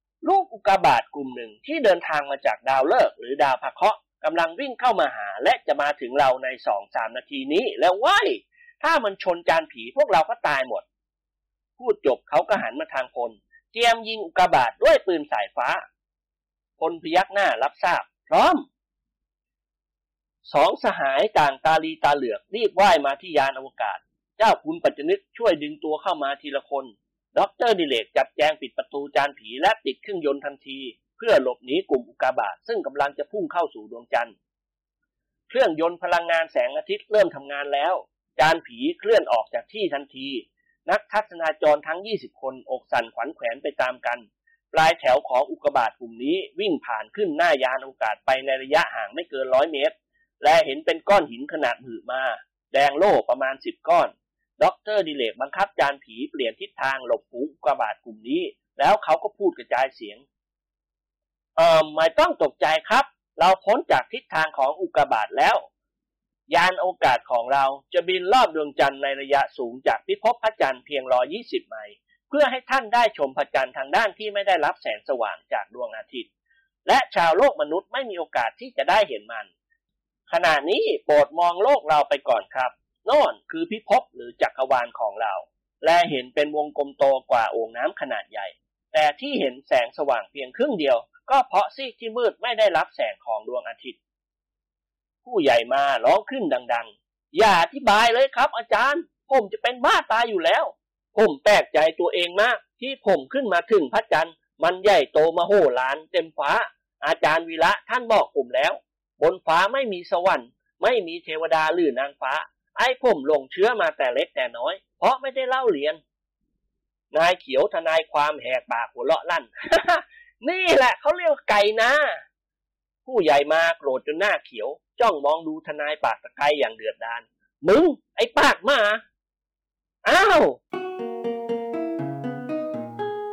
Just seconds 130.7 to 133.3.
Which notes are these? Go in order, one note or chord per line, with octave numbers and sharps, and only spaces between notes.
F#4
A#3
A#3
A#3
E4
C#3
B3
D#4
A#2
G#4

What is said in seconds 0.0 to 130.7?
ลูกอุกาบาตกลุ่มหนึ่งที่เดินทางมาจากดาวฤกษ์หรือดาวพะเคราะห์ กำลังวิ่งเข้ามาหาและจะมาถึงเราในสองสามนาทีนี้ แล้วว้ายถ้ามันชนจานผีพวกเราก็ตายหมดพูดจบเขาก็หันมาทางพลเตรียมยิงอุกกาบาตด้วยปืนสายฟ้าพลพยักหน้ารับทราบ พร้อมสองสหายต่างตาลีตาเหลือกรีบว่ายมาที่ยานอวกาศเจ้าคุณปัจจนึกฯช่วยดึงตัวเข้ามาทีละคนด็อกเตอร์ดิเรกจัดแจงปิดประตูจานผีและติดเครื่องยนต์ทันทีเพื่อหลบหนีกลุ่มอุกกาบาตซึ่งกำลังจะพุ่งเข้าสู่ดวงจันทร์เครื่องยนต์พลังงานแสงอาทิตย์เริ่มทำงานแล้วจานผีเคลื่อนออกจากที่ทันที นักทัศนาจรทั้ง 20 คนอกสั่นขวัญแขวนไปตามกัน ปลายแถวของอุกกาบาตกลุ่มนี้วิ่งผ่านขึ้นหน้ายานอวกาศไปในระยะห่างไม่เกินร้อยเมตรและเห็นเป็นก้อนหินขนาดมหึมา แดงโร่ประมาณ 10 ก้อน ด็อกเตอร์ดิเรกบังคับจานผีเปลี่ยนทิศทางหลบฝูงอุกกาบาตกลุ่มนี้แล้วเขาก็พูดกระจายเสียงเอ่อไม่ต้องตกใจครับเราพ้นจากทิศทางของอุกกาบาตแล้ว ยานโอกาศของเราจะบินรอบดวงจันทร์ในระยะสูงจากพิภพพระจันทร์เพียงรอ20 ไมล์ เพื่อให้ท่านได้ชมพระจันทร์ทางด้านที่ไม่ได้รับแสงสว่างจากดวงอาทิตย์และชาวโลกมนุษย์ไม่มีโอกาสที่จะได้เห็นมันขณะนี้โปรดมองโลกเราไปก่อนครับโน่นคือพิภพหรือจักรวาลของเราและเห็นเป็นวงกลมโตกว่าโอ่งน้ำขนาดใหญ่แต่ที่เห็นแสงสว่างเพียงครึ่งเดียวก็เพราะซีกที่มืดไม่ได้รับแสงของดวงอาทิตย์ผู้ใหญ่มาร้องขึ้นดัง ๆ อย่าอธิบายเลยครับ อาจารย์ ผมจะเป็นบ้าตายอยู่แล้วผมแปลกใจตัวเองมาก ที่ผมขึ้นมาถึงพระจันทร์ มันใหญ่โตมโหฬารเต็มฟ้าอาจารย์วีระท่านบอกผมแล้วบนฟ้าไม่มีสวรรค์ไม่มีเทวดาหรือนางฟ้าไอ้ผมลงเชื้อมาแต่เล็กแต่น้อย เพราะไม่ได้เล่าเรียนนายเขียวทนายความแหกปากหัวเราะลั่นนี่แหละเขาเรียกไก่นะผู้ใหญ่มาโกรธจนหน้าเขียว จ้องมองดูทนายปากตะไคร้อย่างเดือดดาลมึงไอ้ปากมาอ้าว